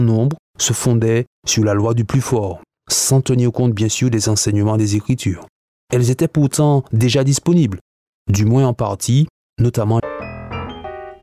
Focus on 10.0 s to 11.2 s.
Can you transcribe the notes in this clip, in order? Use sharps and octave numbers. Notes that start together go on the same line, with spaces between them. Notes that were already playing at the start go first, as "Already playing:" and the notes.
D4 A4 A#4 C5 D5
E1 E5 D#7
F1 C2 A#3 E6 D7 F7
E2 G#4 G7
F#4 G4 D#5